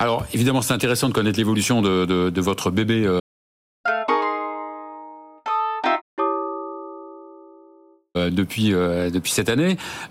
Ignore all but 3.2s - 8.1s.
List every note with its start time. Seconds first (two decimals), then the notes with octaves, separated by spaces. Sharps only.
3.85 A3 F5
4.08 D#4 G#4 A#4 C#6
4.22 C6
5.46 A4 D#6
5.84 D#4 F4 G4 E5
6.18 E4 G4 C#5 A5 D6 D#6